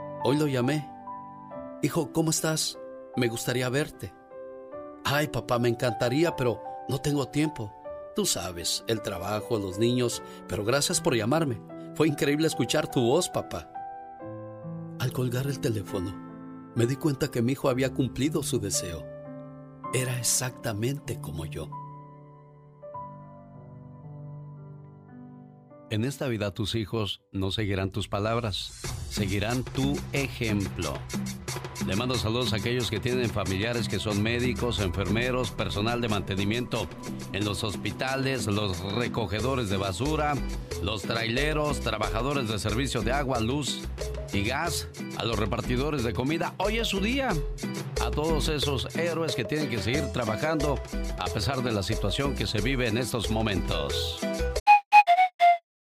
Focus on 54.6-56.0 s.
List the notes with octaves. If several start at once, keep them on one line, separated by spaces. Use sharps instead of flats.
G#5
G#5
F5
F#5
F5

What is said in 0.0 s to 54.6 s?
Hoy lo llamé. Hijo, ¿cómo estás? Me gustaría verte. Ay, papá, me encantaría, pero no tengo tiempo. Tú sabes, el trabajo, los niños, pero gracias por llamarme. Fue increíble escuchar tu voz, papá. Al colgar el teléfono, me di cuenta que mi hijo había cumplido su deseo era exactamente como yo. En esta vida tus hijos no seguirán tus palabras, seguirán tu ejemplo. Le mando saludos a aquellos que tienen familiares que son médicos, enfermeros, personal de mantenimiento en los hospitales, los recogedores de basura, los traileros, trabajadores de servicio de agua, luz y gas, a los repartidores de comida. Hoy es su día. A todos esos héroes que tienen que seguir trabajando a pesar de la situación que se vive en estos momentos.